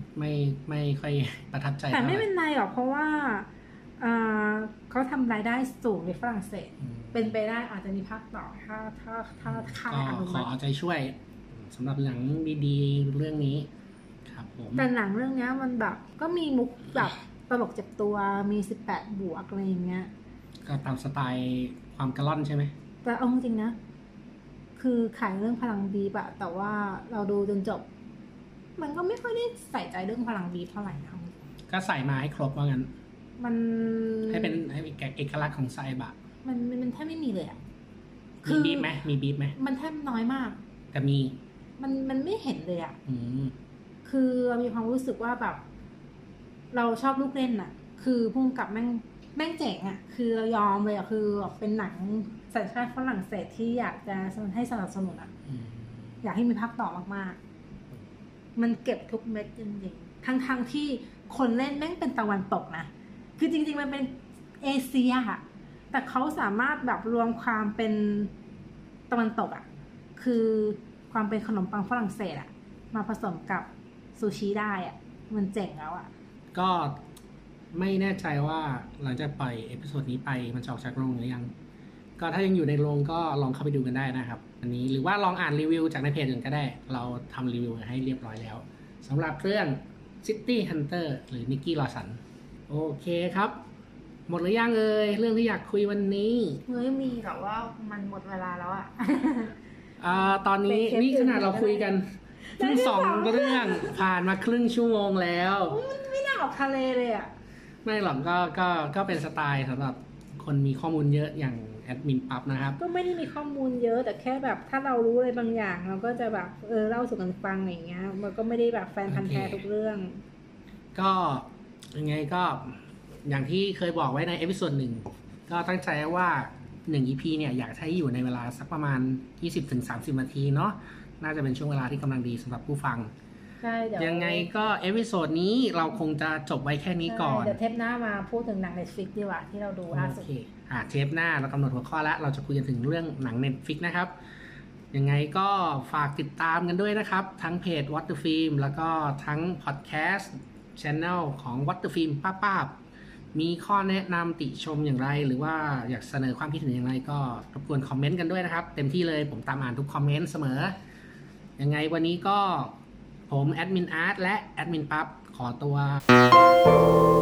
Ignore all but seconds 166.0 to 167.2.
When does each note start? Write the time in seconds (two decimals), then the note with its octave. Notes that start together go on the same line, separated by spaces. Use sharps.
166.09 B2
166.32 F4 C5 F5 C6
166.65 E1 A4 D5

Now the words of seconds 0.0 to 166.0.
ไม่ไม่ค่อยประทับใจแต่ไม่ท่าหร่เป็นไรหรอกเพราะว่าอ่าเขาทำรายได้สูงในฝรั่งเศสอืมเป็นไปได้อาจจะมีภาคต่อถ้าถ้าถ้าค่ายก็อนุขอมัติเอาใจช่วยสำหรับหนังดีๆเรื่องนี้ครับผมแต่หนังเรื่องเนี้ยมันแบบก็มีมุกแบบตลกเจ็บตัวมีสิบแปดบวกอะไรอย่างเงี้ยก็ตามสไตล์ความกระล่อนใช่ไหมแต่เอาจริงๆนะคือขายเรื่องพลังบีบอะแต่ว่าเราดูจนจบมันก็ไม่ค่อยได้ใส่ใจเรื่องพลังบีบเท่าไหร่นะก็ใส่มาให้ครบว่างั้นมันให้เป็นให้เป็นเอกลักษณ์ของไซบะมันมันมันแทบไม่มีเลยอะมีบีบไหมมีบีบไหมมันแทบน้อยมากแต่มีมันมันไม่เห็นเลยอะอืมคือเรามีความรู้สึกว่าแบบเราชอบลูกเล่นอะคือพุ่งกับแม่งแม่งเจ๋งอะคือเรายอมเลยอะคือแบบเป็นหนังสัญชาติฝรั่งเศสที่อยากจะให้สนับสนุนอะอืมอยากให้มีภาคต่อมากๆ มันเก็บทุกเม็ดจริงๆทั้งๆทที่คนเล่นแม่งเป็นตะวันตกนะคือจริง ๆ มันเป็นเอเชียอะแต่เขาสามารถแบบรวมความเป็นตะวันตกอะคือความเป็นขนมปังฝรั่งเศสอะมาผสมกับซูชิได้อะมันเจ๋งแล้วอะก็ไม่แน่ใจว่า หลังจากปล่อย episode นี้ไปมันจะออกจากโรงหรือยัง ก็ถ้ายังอยู่ในโรงก็ลองเข้าไปดูกันได้นะครับ อันนี้หรือว่าลองอ่านรีวิวจากในเพจอื่นก็ได้ เราทำรีวิวให้เรียบร้อยแล้วสำหรับเรื่อง City Hunter หรือ Nicky Lawson โอเคครับหมดหรือยังเอ่ยเรื่องที่อยากคุยวันนี้เฮ้ยมีแต่ว่ามันหมดเวลาแล้วอะอ่าตอนนี้เป็นเทปนี่ขนาดเราคุยกันได้เพิ่งได้สองสองเรื่องผ่านมาครึ่งชั่วโมงแล้วมันไม่น่าออกทะเลเลยอะไม่หรอกก็ก็ก็เป็นสไตล์สำหรับคนมีข้อมูลเยอะอย่าง แอดมินปั๊บนะครับ ก็ไม่ได้มีข้อมูลเยอะแต่แค่แบบถ้าเรารู้อะไรบางอย่าง เราก็จะแบบเออเล่าสู่กันฟังอย่างเงี้ย มันก็ไม่ได้แบบแฟนพันธ์แท้โอเคทุกเรื่องก็ยังไงก็ อย่างที่เคยบอกไว้ใน episode หนึ่ง ก็ตั้งใจว่า หนึ่ง EP เนี่ยอยากให้อยู่ในเวลาสักประมาณ 20-30นาทีเนาะ น่าจะเป็นช่วงเวลาที่กำลังดีสำหรับผู้ฟัง ใช่เดี๋ยวยังไงก็ episode นี้เราคงจะจบไว้แค่นี้ก่อนใช่เดี๋ยวเทปหน้ามาพูดถึงหนัง Netflix ดีกว่าที่เราดูล่าโอสุด โอเคอ่าเทปหน้าเรากำหนดหัวข้อแล้ว เราจะคุยกันถึงเรื่องหนัง Netflix นะครับ ยังไงก็ ฝากติดตามกันด้วยนะครับ ทั้งเพจ What the Film แล้วก็ ทั้งพอดแคสต์ Channel ของ What the Film ถ้าถ้า มีข้อแนะนำติชมอย่างไร หรือว่าอยากเสนอความคิดเห็นอย่างไร ก็รบกวนคอมเมนต์กันด้วยนะครับ เต็มที่เลยผมตามอ่านทุกคอมเมนต์เสมอยังไงวันนี้ก็ผมแอดมินอาร์ตและแอดมินปั๊บขอตัว